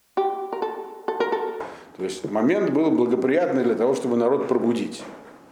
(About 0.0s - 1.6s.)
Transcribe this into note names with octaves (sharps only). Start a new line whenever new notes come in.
G4
A#4
A4
A4
A#4
A4